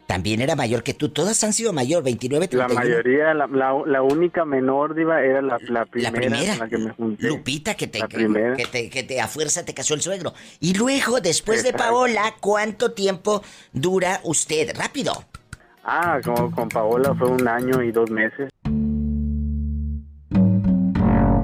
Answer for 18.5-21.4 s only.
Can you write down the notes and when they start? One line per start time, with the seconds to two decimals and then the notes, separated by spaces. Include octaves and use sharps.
18.65 D2
20.31 G#2 F#3
20.64 F#3 C4
20.95 F#1 A2